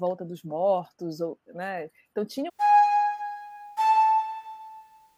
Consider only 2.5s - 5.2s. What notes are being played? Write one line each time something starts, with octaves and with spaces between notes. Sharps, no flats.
G#5
A5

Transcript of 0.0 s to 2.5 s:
volta dos mortos, ou, né? Então tinha